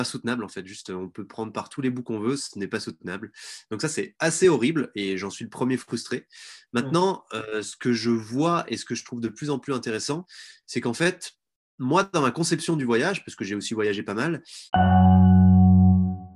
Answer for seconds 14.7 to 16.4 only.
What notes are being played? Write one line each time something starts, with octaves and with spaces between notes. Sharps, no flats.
F#2 F#5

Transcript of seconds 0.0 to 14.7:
soutenable en fait. Juste, on peut prendre par tous les bouts qu'on veut, ce n'est pas soutenable. Donc, ça, c'est assez horrible et j'en suis le premier frustré. Maintenant, euh, ce que je vois et ce que je trouve de plus en plus intéressant, c'est qu'en fait, moi, dans ma conception du voyage, parce que j'ai aussi voyagé pas mal,